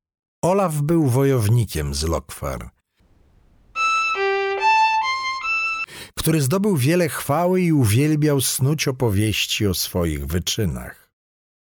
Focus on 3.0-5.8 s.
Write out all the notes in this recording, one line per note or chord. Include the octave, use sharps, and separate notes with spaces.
E6
G4
A5
C6
E6